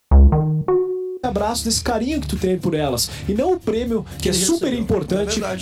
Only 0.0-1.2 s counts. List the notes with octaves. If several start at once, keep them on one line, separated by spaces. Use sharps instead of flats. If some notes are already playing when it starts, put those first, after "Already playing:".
C#2
D#3
F#4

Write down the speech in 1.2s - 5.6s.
abraço, desse carinho que tu teve por elas. E não o prêmio, que, é super recebeu. É importante verdade.